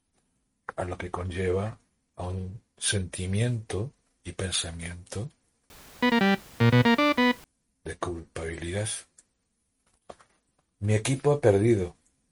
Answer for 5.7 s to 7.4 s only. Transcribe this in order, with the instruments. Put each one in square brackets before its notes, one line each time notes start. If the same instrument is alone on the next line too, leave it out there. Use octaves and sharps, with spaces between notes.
[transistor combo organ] B3
A#3
G3
A#2
B2
A#3
D4
B3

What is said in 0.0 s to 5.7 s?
a lo que conlleva a un sentimiento y pensamiento